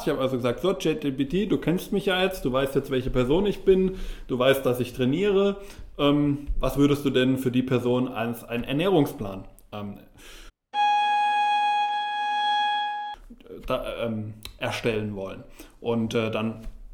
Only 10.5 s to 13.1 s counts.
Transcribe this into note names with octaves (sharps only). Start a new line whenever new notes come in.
G#5
G#5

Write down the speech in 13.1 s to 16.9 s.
da, ähm, erstellen wollen? Und äh, dann